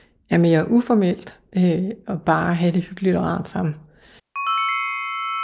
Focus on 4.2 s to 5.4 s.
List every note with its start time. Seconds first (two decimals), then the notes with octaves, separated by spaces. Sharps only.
4.36 C#6
4.47 E6
4.58 C#7
4.69 C7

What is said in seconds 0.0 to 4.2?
er mere uformelt øh, og bare have det hyggeligt og rart sammen.